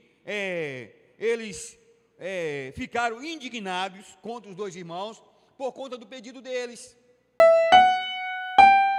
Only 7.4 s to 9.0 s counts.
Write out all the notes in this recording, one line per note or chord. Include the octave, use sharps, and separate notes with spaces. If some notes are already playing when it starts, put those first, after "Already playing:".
Already playing: E5
F#5
G5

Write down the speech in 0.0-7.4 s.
é, eles é, ficaram indignados contra os dois irmãos por conta do pedido deles.